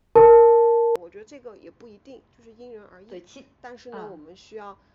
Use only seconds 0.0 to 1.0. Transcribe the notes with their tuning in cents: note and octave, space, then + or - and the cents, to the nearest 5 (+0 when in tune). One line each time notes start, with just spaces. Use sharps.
A#4 +0 A5 +0